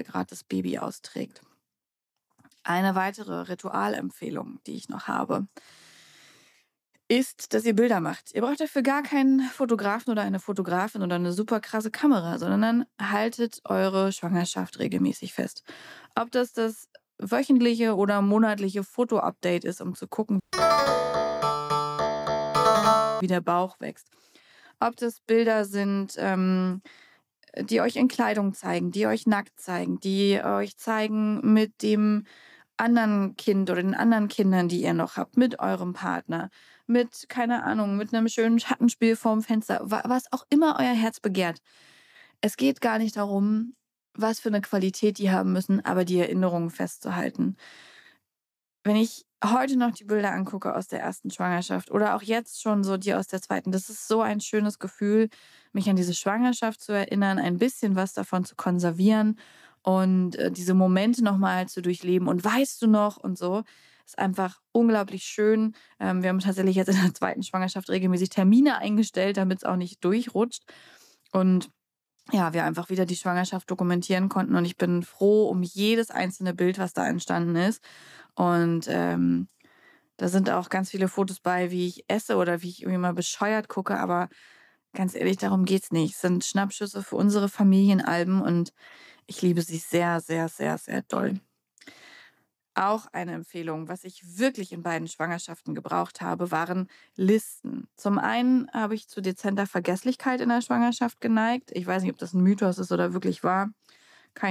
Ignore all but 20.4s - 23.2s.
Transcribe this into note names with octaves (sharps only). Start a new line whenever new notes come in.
F#4
D2 E4
D4
C#4
D2 B3
D2
D3
D3
D2
D2
D3 B3
A3
G#3
D3 A3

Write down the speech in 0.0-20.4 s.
gerade das Baby austrägt. Eine weitere Ritualempfehlung, die ich noch habe, ist, dass ihr Bilder macht. Ihr braucht dafür gar keinen Fotografen oder eine Fotografin oder eine super krasse Kamera, sondern haltet eure Schwangerschaft regelmäßig fest. Ob das das wöchentliche oder monatliche Foto-Update ist, um zu gucken,